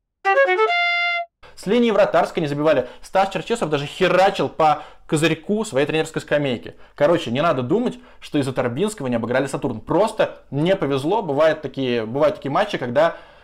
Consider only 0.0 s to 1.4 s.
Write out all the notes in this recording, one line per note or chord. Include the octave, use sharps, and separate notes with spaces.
G4
C#5
F#4
A4
F5